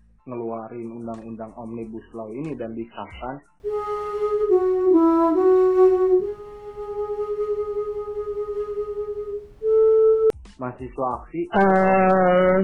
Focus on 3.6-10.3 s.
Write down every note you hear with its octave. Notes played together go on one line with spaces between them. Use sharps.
G#4
F#4
F#4
E4
F#4
G#4
A4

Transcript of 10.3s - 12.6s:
mahasiswa aksi